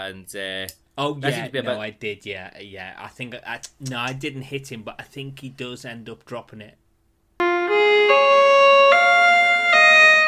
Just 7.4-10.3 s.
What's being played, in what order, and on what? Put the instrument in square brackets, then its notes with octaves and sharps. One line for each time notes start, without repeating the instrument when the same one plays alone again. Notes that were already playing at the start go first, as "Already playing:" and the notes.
Already playing: [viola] F4
G#4
C#5
F5
D#5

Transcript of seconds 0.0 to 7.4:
and uh, Oh That seems yeah, to be no, about- I did. Yeah, yeah. I think I, no, I didn't hit him, but I think he does end up dropping it.